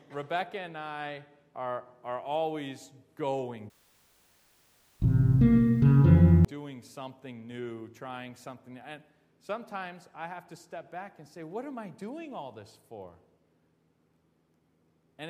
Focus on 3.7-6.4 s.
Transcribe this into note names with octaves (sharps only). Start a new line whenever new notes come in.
A1 C3
B2 A#3
C#3
F2 E3 F3